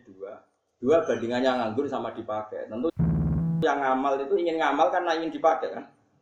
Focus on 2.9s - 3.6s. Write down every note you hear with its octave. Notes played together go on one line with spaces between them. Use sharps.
D2 E3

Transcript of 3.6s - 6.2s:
yang ngamal itu ingin ngamal karena ingin dipakai kan.